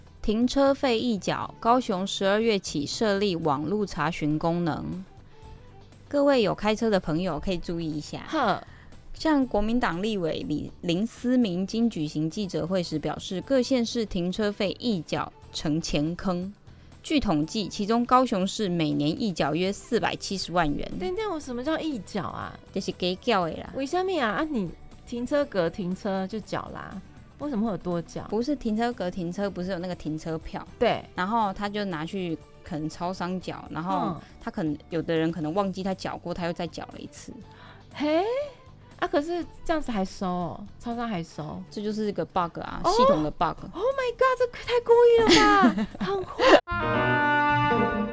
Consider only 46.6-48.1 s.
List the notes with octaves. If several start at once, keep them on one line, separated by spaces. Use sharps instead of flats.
G#2 F4
A#2 D#4
B2 D4
B2
F3
A#3
G#3
B3